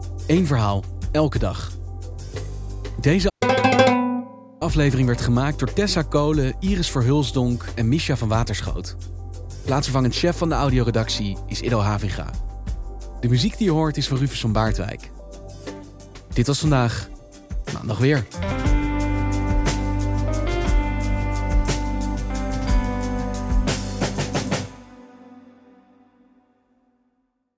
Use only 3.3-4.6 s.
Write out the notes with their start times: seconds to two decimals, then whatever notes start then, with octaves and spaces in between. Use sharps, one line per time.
3.42 B3
3.49 C4
3.58 B3
3.64 C4
3.72 B3
3.79 C4
3.87 B3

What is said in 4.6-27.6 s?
aflevering werd gemaakt door Tessa Kolen, Iris Verhulsdonk en Misha van Waterschoot. Plaatsvervangend chef van de audioredactie is Ido Havinga. De muziek die je hoort is van Rufus van Baardwijk. Dit was vandaag. Maandag weer.